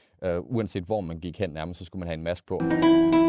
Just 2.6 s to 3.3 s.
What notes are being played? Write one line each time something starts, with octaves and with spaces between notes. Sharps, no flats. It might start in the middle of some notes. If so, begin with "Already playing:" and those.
Already playing: F#2 E3 C4
D#4
E4
E4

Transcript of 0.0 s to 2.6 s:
øh, uanset hvor man gik hen nærmest, så skulle man have en maske på.